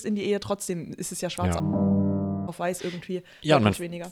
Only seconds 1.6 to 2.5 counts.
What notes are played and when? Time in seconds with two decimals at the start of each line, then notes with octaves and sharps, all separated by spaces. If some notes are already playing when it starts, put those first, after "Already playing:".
Already playing: G2 D#3
1.73 G2